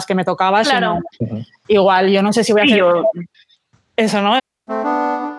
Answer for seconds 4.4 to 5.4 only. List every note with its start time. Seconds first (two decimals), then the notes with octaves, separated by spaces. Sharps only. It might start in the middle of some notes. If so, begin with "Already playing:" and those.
4.69 A3 C4
4.83 B3 D4
5.23 D4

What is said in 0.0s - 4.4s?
que me tocaba, Claro. sino igual, yo no sé si voy a hacer... yo- Eso, ¿no?